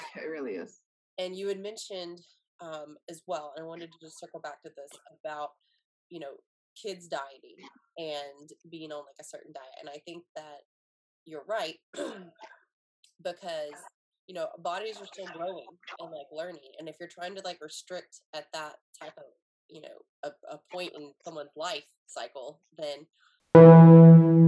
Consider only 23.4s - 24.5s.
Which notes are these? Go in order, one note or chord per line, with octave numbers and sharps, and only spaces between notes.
E3